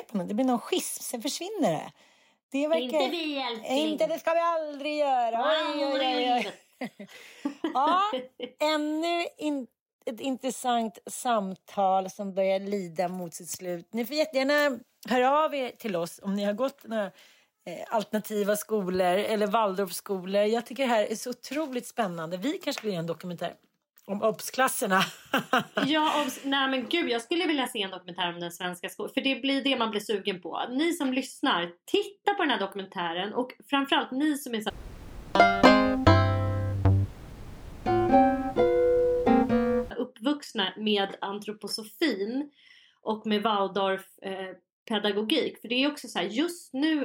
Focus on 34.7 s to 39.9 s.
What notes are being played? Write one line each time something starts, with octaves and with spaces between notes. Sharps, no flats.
G3 F5
G#3 C4 C5 D5
G2 C4 E4
G2
A2 F4 F#5
C4 C#4 C#5 G5
F4 B4 F5
G#3 A#3 C4 G#4 A#4 F5
A#3 B3